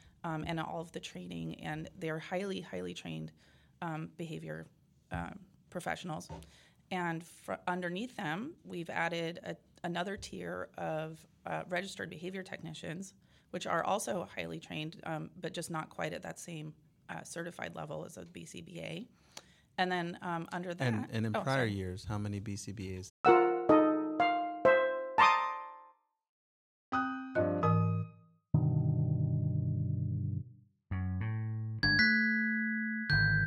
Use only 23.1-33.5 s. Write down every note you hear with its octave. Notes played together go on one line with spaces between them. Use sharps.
F4 A#4 F#5 E6
D#4 A4 D#5
F5
C5 E5
A5 A#5 C6 D6 D#6
C4 G5 D#6 F#6
G2 F3 D#5 F#6
G#2 E3 A#4 D#6
G2 B2 D3 D#3
F#2
A2
G1 G#3 D4 G#6
A3 F#6 B6
G#1 D3 G6